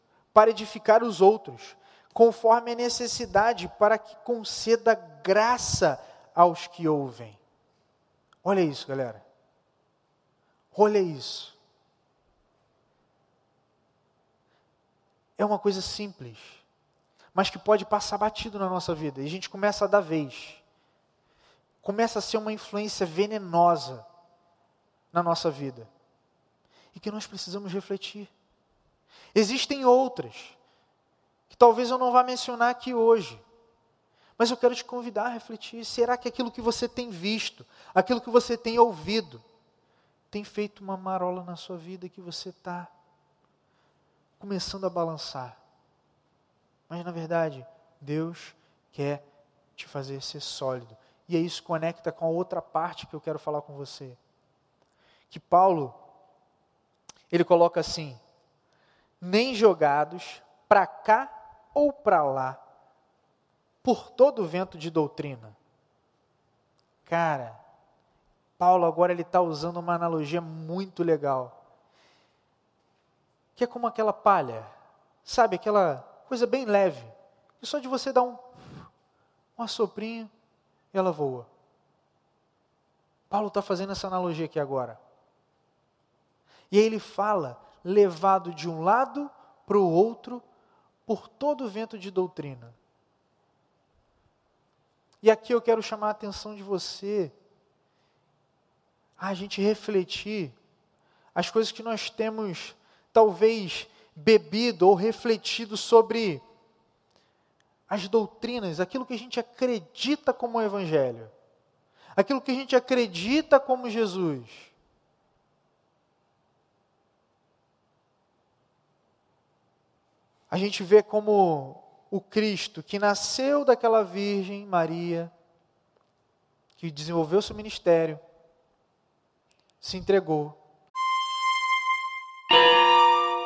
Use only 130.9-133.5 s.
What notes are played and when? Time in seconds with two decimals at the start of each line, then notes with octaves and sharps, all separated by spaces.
130.95 C6
132.51 F4 B4 A#5 D6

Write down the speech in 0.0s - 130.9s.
para edificar os outros, conforme a necessidade, para que conceda graça aos que ouvem. Olha isso, galera. Olha isso. É uma coisa simples, mas que pode passar batido na nossa vida. E a gente começa a dar vez. Começa a ser uma influência venenosa na nossa vida. E que nós precisamos refletir. Existem outras, que talvez eu não vá mencionar aqui hoje. Mas eu quero te convidar a refletir: será que aquilo que você tem visto, aquilo que você tem ouvido, tem feito uma marola na sua vida que você está começando a balançar. Mas na verdade, Deus quer te fazer ser sólido. E isso conecta com a outra parte que eu quero falar com você. Que Paulo, ele coloca assim: nem jogados para cá ou para lá, por todo o vento de doutrina. Cara, Paulo agora ele está usando uma analogia muito legal que é como aquela palha, sabe, aquela coisa bem leve, que só de você dar um, um assoprinho, ela voa. Paulo está fazendo essa analogia aqui agora. E aí ele fala, levado de um lado para o outro, por todo vento de doutrina. E aqui eu quero chamar a atenção de você, a gente refletir as coisas que nós temos talvez bebido ou refletido sobre as doutrinas, aquilo que a gente acredita como o Evangelho, aquilo que a gente acredita como Jesus. A gente vê como o Cristo que nasceu daquela Virgem Maria, que desenvolveu seu ministério, se entregou,